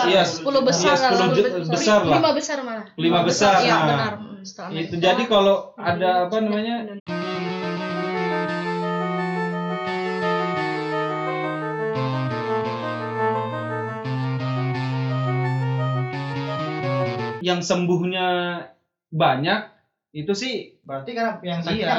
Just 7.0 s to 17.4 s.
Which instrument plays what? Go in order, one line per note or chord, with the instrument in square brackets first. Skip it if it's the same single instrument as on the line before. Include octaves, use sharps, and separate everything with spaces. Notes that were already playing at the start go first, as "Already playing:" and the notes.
[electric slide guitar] F3 [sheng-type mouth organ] D#4
[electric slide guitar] F#3 [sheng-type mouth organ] F#4
[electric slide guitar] F3
[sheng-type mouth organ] A4
[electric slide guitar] F#3
[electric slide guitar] F3 [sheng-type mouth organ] D#4
[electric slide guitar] F#3 [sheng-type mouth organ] D#4
[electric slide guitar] F3
[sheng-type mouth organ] F#4
[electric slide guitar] F#3
[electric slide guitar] F3 [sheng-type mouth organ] A4
[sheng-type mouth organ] D#4
[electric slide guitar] F3 [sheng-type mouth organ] A5
[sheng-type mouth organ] A4
D#5
F#4
A5
A4
D#5
F#4
[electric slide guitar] F#3 [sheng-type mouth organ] A5
[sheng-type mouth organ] A4
[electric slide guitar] F3 [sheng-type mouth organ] D#5
[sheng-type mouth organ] F#4
[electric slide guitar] D#3 [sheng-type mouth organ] A5
[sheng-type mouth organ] A4
D#5
F#4
C5
D#4
A4
A3
[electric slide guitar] C3 [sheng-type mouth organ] C5
[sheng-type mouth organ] D#4
[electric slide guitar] A#2 [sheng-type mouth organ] A4
[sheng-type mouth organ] A3
[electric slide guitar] A#2 [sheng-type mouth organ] C5
[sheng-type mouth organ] D#4
A4
A3
C5
D#4
A4
A3
[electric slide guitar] C3 [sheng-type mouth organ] A5
[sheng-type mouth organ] A#4
[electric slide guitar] C3 [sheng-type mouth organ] D#5
[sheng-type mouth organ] F#4
[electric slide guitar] C3 [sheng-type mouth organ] A5
[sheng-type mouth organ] A#4
D#5
F#4
A5
A#4
D#5
F#4
[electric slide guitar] C#3 [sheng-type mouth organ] A5
[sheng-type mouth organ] A#4
[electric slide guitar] C#3
[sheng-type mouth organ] D#5
[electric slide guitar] D#3
[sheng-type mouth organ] F#4
[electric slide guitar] C3 [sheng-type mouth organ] C#5
[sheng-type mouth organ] F#4
[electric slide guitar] A#2
[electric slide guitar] A#2 [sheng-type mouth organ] A4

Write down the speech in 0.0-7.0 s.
Iya, 10 besar Iya, 10 lah. ju- besar lah. Lima besar malah. lima besar. Iya, Nah, benar. Itu jadi kalau ada apa namanya Indonesia.